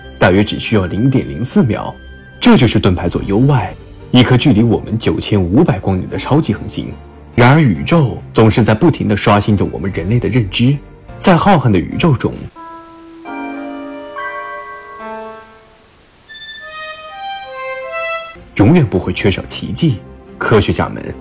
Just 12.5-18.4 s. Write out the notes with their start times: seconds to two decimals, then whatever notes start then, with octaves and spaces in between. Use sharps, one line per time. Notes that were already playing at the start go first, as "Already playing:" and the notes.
12.56 E4
13.25 G#3 A#3 C#4 D5 F5 G5
13.54 D5 D#6
14.16 B5 C#6 G6 B6
14.99 A3 A4
16.29 A6
16.60 D#5
17.10 G5
17.45 C5
17.83 E5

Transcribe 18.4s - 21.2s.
永远不会缺少奇迹。科学家们